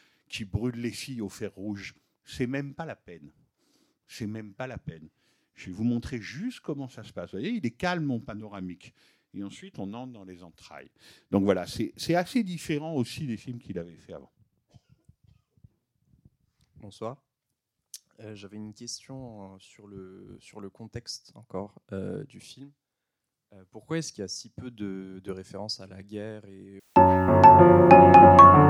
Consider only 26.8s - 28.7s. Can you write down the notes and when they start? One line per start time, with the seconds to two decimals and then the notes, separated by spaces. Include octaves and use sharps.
26.96 F#2 A5
27.28 G1
27.44 A5
27.59 F3
27.91 F#2 G#5
28.14 G#5
28.22 F#2
28.39 C#6
28.54 D3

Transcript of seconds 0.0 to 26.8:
qui brûlent les filles au fer rouge. C'est même pas la peine. C'est même pas la peine. Je vais vous montrer juste comment ça se passe. Vous voyez, il est calme mon panoramique. Et ensuite, on entre dans les entrailles. Donc voilà, c'est assez différent aussi des films qu'il avait fait avant. Bonsoir. Euh, J'avais une question euh, sur le, sur le contexte encore euh, du film. Euh, pourquoi est-ce qu'il y a si peu de, de références à la guerre et